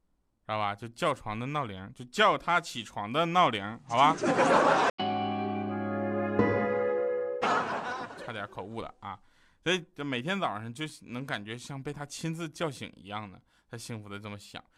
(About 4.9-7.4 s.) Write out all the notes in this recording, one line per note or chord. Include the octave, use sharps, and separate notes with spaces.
G#2 C#4 F#4 G4
F4 G#4 C#5
B4